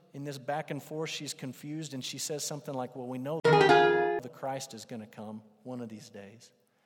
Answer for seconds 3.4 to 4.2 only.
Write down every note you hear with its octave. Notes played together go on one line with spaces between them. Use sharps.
F2 D#3 A#4
G#4
G4
F4 G#4